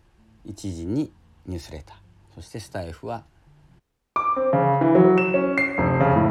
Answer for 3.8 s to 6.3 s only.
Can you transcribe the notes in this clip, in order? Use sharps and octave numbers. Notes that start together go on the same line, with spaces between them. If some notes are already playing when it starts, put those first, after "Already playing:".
D6
C4
C#3
E3
F#3
E7
C#4
C7
F1
C#3
A2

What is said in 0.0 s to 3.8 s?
1時に ニュースレターそしてスタイフは